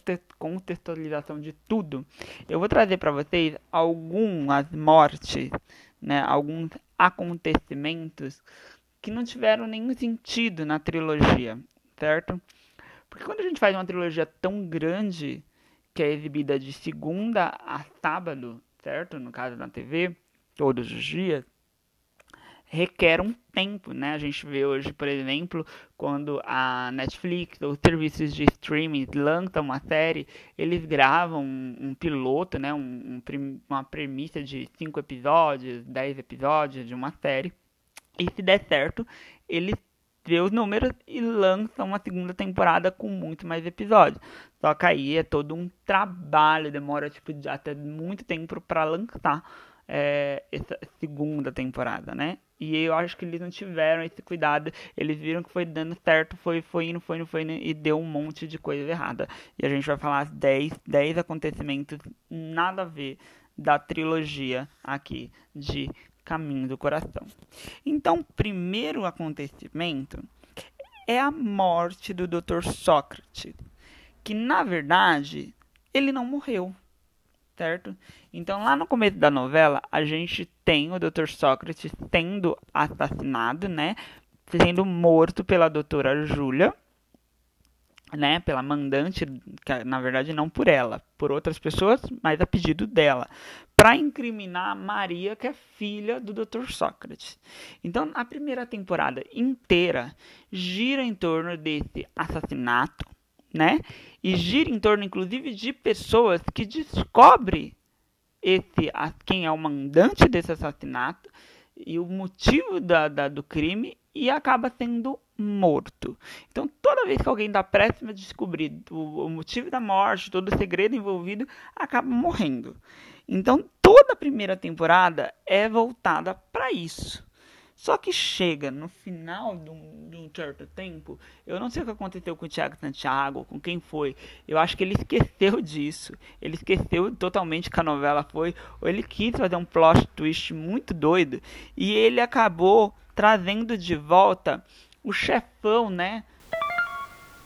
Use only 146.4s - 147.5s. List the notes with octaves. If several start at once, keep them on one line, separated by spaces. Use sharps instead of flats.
E5
D6
F5
F6
C#6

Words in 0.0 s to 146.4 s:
contextualização de tudo, eu vou trazer para vocês algumas mortes, né? Alguns acontecimentos que não tiveram nenhum sentido na trilogia, certo? Porque quando a gente faz uma trilogia tão grande, que é exibida de segunda a sábado, certo? No caso na TV, todos os dias, requer um tempo, né? A gente vê hoje, por exemplo, quando a Netflix ou serviços de streaming lançam uma série, eles gravam um, um piloto, né? Um, um, uma premissa de 5 episódios, 10 episódios de uma série. E se der certo, eles vê os números e lançam uma segunda temporada com muito mais episódios. Só que aí é todo um trabalho, demora tipo até muito tempo para lançar é, essa segunda temporada, né? E eu acho que eles não tiveram esse cuidado. Eles viram que foi dando certo, foi, foi indo, foi indo, foi indo, e deu um monte de coisa errada. E a gente vai falar 10, 10 acontecimentos nada a ver da trilogia aqui de Caminho do Coração. Então, primeiro acontecimento é a morte do Dr. Sócrates, que na verdade ele não morreu certo? Então, lá no começo da novela, a gente tem o Dr. Sócrates sendo assassinado, né? Sendo morto pela doutora Júlia, né? Pela mandante, que, na verdade não por ela, por outras pessoas, mas a pedido dela, para incriminar Maria, que é filha do Dr. Sócrates. Então, a primeira temporada inteira gira em torno desse assassinato, né? E gira em torno, inclusive, de pessoas que descobrem esse, quem é o mandante desse assassinato e o motivo da, da, do crime e acaba sendo morto. Então, toda vez que alguém dá próxima a descobrir o, o, motivo da morte, todo o segredo envolvido, acaba morrendo. Então, toda a primeira temporada é voltada para isso. Só que chega no final de um, de um, certo tempo, eu não sei o que aconteceu com o Thiago Santiago, com quem foi. Eu acho que ele esqueceu disso. Ele esqueceu totalmente que a novela foi. Ou ele quis fazer um plot twist muito doido. E ele acabou trazendo de volta o chefão, né?